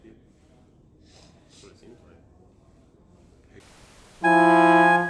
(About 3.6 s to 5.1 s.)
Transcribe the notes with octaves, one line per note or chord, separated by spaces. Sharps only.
F3 E4 G#5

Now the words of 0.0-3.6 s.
you. That's what it seems like. Are